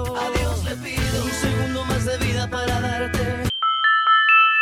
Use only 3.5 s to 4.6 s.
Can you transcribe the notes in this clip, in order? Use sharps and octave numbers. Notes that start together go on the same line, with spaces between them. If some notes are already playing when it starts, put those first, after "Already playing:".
Already playing: G7
E6
A6
E6
E7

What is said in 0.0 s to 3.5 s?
A Dios le pido un segundo más de vida para darte